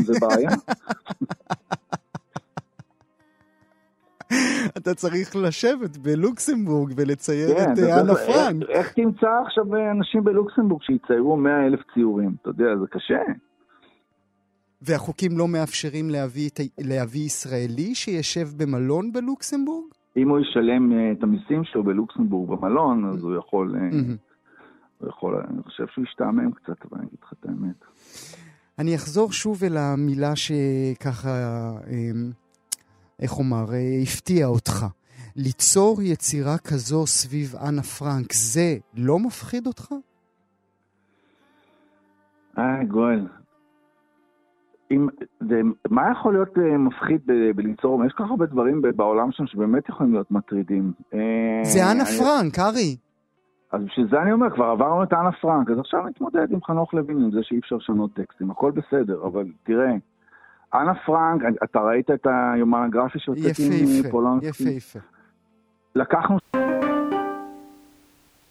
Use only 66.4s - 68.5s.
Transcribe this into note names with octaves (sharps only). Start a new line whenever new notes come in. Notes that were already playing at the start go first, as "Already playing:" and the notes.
C4 C5
D#4
D4 D5
G4